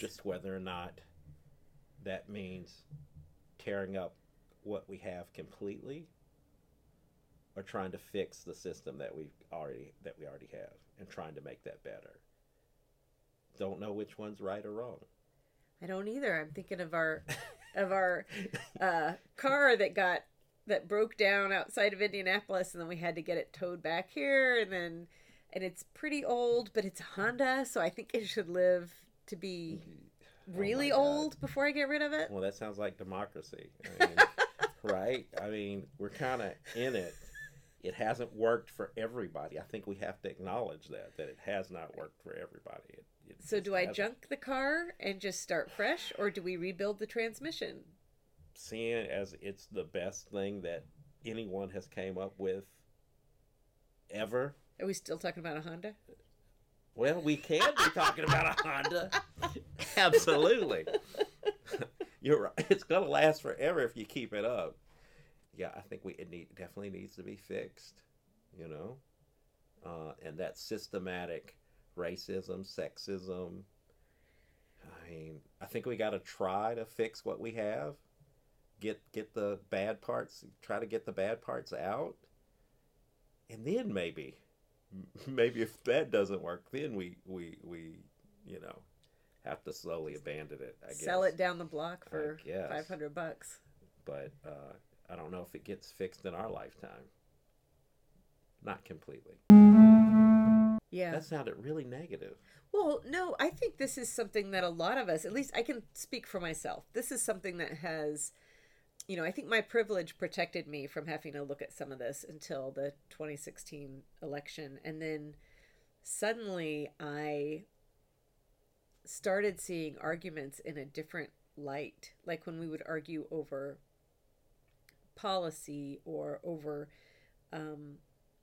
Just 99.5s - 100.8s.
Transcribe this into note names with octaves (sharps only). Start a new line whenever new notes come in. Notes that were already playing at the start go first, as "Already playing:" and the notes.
Already playing: G#3
A3
A3